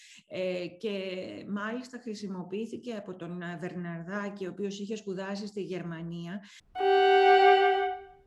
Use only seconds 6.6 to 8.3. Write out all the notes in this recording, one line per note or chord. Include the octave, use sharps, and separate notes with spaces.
G4 F#5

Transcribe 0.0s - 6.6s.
ε, και μάλιστα χρησιμοποιήθηκε από τον Βερναρδάκη, ο οποίος είχε σπουδάσει στη Γερμανία